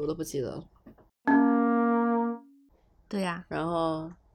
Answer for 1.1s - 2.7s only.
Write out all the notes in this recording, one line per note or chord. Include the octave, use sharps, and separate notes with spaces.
A#3 C#4